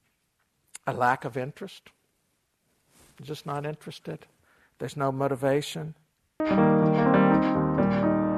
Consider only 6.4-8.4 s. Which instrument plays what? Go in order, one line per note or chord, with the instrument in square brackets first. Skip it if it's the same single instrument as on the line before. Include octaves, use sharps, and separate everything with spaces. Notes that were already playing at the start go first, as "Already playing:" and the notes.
Already playing: [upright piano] D#4
[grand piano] G3
[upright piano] D#3 [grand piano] A#3
[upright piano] D#3
[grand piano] A#3
[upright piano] C4
[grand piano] G3
[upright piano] D#4
D#2
[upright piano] A#2 [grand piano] G3
[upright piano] D#4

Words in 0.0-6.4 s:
A lack of interest. Just not interested. There's no motivation,